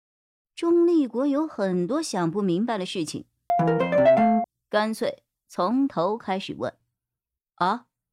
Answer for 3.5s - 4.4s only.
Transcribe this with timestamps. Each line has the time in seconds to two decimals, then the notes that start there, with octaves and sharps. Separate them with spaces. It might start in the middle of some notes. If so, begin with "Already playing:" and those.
Already playing: F5
3.59 E3
3.67 A#4
3.80 F2 C5
3.92 D5
3.98 C3
4.05 E5
4.17 A3 F5